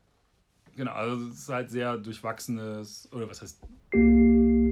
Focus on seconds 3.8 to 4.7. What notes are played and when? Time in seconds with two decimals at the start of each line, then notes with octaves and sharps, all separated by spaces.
3.92 C2 A#3 G4 C7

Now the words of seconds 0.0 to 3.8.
Genau, also es ist halt sehr durchwachsenes, oder was heißt,